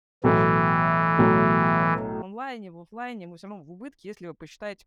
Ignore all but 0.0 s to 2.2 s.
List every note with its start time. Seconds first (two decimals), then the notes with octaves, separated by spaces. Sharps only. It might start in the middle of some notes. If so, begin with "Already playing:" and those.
0.24 B1 A2 E3 F#3 A3
1.19 B1 A2 F#3 A3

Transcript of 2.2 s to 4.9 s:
онлайне, в оффлайне мы все равно в убытке, если вы посчитаете